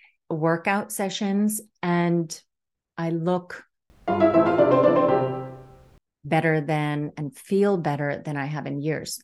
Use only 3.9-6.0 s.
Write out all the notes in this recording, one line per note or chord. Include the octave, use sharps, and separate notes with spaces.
G2 F4 F5
E4 E5
E3 A3 C4 E4 E5
F4 F5
C3 D4 D5
C4 C5
E3 B3 D4 D5
C4 C5
C3 G4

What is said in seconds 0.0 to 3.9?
workout sessions and I look